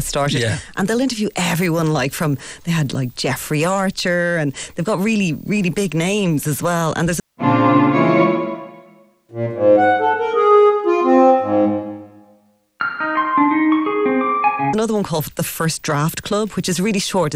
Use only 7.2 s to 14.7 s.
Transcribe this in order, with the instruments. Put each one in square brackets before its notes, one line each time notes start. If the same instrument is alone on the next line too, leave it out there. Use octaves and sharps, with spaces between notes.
[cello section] A#2 C#3 C4 D4 F4
E3 G#3 A#3 E4 F4 C#5
[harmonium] A#2
G#2
F#5
A4
A#4
G#4
F4
C4
G#2
[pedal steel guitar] F6
D#4
C6
D4
D#4
C#6
G#4
C4
D6
G#5
C#3